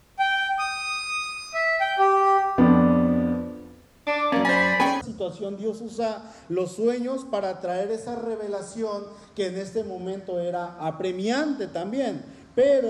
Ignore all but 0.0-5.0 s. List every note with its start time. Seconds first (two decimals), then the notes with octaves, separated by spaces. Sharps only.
0.19 G5
0.59 D#6
1.54 E5
1.81 G5
1.99 G4
2.58 F2 F3 B3 D4
4.07 D4 D6
4.32 F#2 A#3 C#4 D5
4.45 C5 G#5 B5
4.80 C#4 G#4 B4 G5 G#5